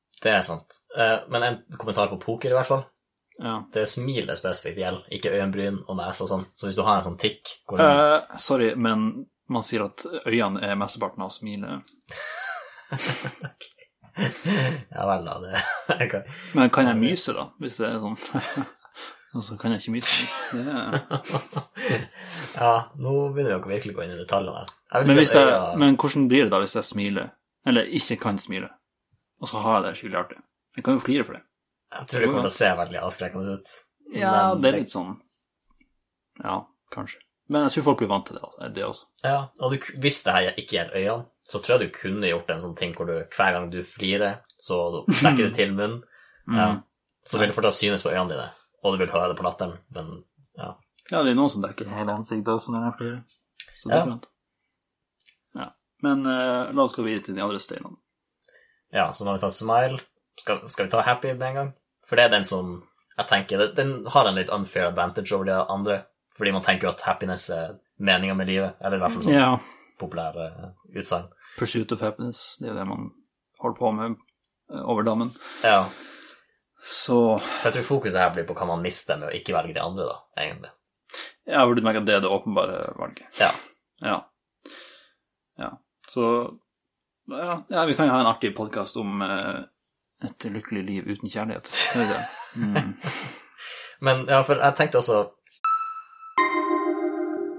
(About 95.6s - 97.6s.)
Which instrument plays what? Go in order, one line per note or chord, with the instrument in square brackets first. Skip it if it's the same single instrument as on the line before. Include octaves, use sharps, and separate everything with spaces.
[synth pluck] E6
[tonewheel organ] D#4 F4 G4 [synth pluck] C6 A#6 C7